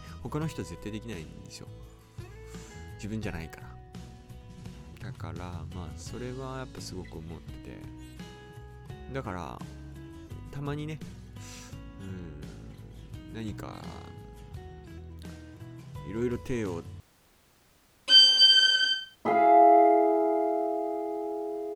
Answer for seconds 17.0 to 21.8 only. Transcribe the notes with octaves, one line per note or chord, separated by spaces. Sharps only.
G6
E4 G#4 E5 F5